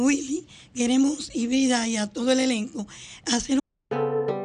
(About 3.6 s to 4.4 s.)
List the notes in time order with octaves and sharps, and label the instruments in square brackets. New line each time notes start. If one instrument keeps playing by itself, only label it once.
[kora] C#3 B3 C4 [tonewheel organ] A4
[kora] G3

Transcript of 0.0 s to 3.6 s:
Willy, queremos y Vida y a todo el elenco hacer